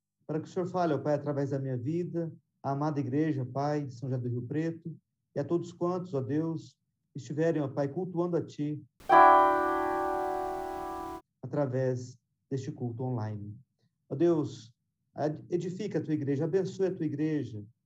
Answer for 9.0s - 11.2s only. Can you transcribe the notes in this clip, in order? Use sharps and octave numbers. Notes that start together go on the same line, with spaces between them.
D4 E4 F#4 G5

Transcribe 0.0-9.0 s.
para que o Senhor fale, ó Pai, através da minha vida, a amada igreja, Pai, de São José do Rio Preto, e a todos quantos, ó Deus, estiverem, ó Pai, cultuando a Ti